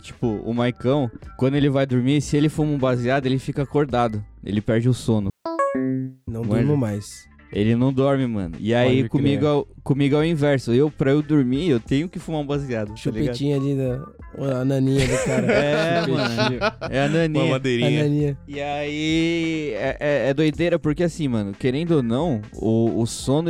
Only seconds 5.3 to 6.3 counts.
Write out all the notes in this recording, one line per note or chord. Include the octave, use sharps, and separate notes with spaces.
E4
C#5
C3